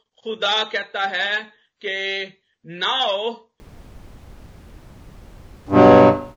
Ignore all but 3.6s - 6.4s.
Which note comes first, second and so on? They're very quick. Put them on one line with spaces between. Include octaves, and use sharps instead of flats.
G2 B2 F#3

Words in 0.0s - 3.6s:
खुदा कहता है कि नाउ